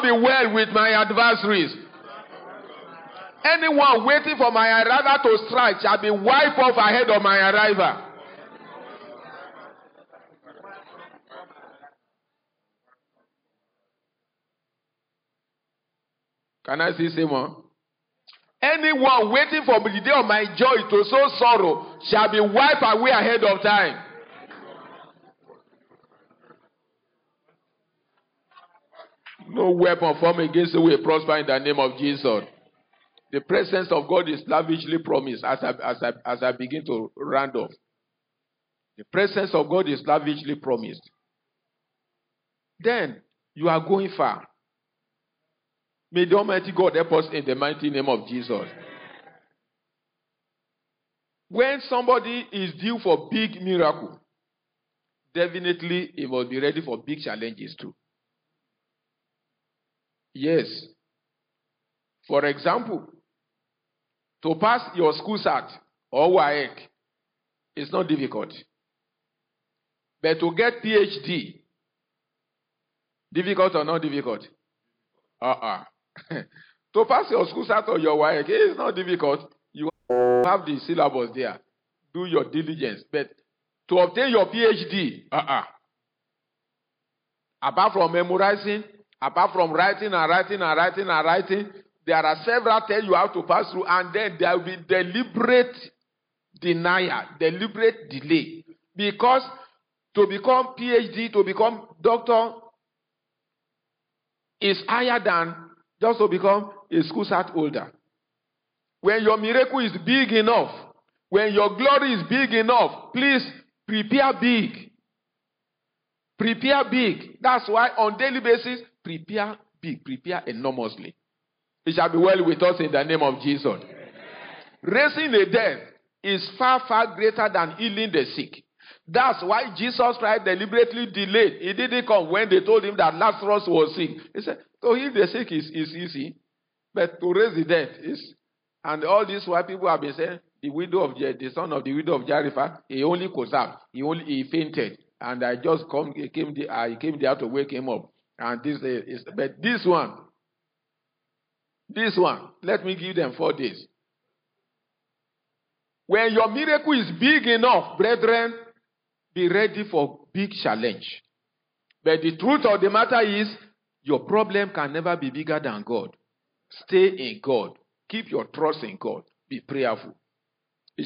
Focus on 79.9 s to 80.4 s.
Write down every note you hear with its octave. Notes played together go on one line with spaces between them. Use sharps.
B2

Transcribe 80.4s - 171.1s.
have the syllabus there. Do your diligence. But to obtain your PhD, uh-uh. Apart from memorizing, apart from writing and writing and writing and writing, there are several tests you have to pass through, and then there will be deliberate denial, deliberate delay. Because to become PhD, to become doctor, is higher than just to become a school start holder. When your miracle is big enough, when your glory is big enough, please prepare big. Prepare big. That's why on daily basis, prepare big, prepare enormously. It shall be well with us in the name of Jesus. Raising the dead is far, far greater than healing the sick. That's why Jesus Christ deliberately delayed. He didn't come when they told him that Lazarus was sick. He said, to heal the sick is, is easy, but to raise the dead is. And all this why people have been saying, the widow of the son of the widow of Jericho, he only collapsed, he only he fainted, and I just come, he came there, I came there to wake him up. And this is, but this one, this one, let me give them four days. When your miracle is big enough, brethren, be ready for big challenge. But the truth of the matter is, your problem can never be bigger than God. Stay in God. Keep your trust in God. Be prayerful. It